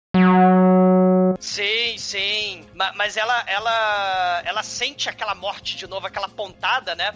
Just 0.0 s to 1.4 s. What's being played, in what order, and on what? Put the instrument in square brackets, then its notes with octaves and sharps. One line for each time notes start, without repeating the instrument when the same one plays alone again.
[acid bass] F#3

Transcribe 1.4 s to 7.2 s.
Sim, sim. Ma- Mas ela, ela, ela sente aquela morte de novo, aquela pontada, né?